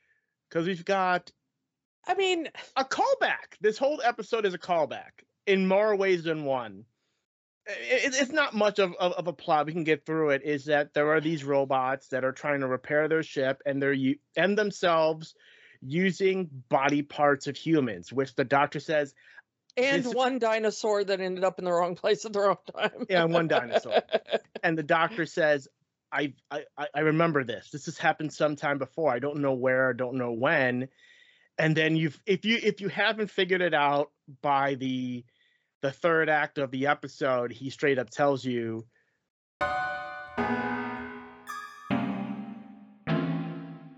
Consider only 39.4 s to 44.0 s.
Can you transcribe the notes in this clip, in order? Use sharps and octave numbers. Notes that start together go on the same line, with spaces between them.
D5 F#5 C6 D#6
A#1 B3 G#4
D6 D#6 G#6 A6
C3 G3 G#3 A#3 C4 C#4
D#3 E3 A3 C4 C#4 F4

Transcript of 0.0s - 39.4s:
because we've got i mean a callback this whole episode is a callback in more ways than one it, it's not much of, of, of a plot we can get through it is that there are these robots that are trying to repair their ship and they're and themselves using body parts of humans which the doctor says and one dinosaur that ended up in the wrong place at the wrong time Yeah, one dinosaur. and the doctor says I I- I remember this. This has happened sometime before. I don't know where, I don't know when. And then you've if you if you haven't figured it out by the the third act of the episode, he straight up tells you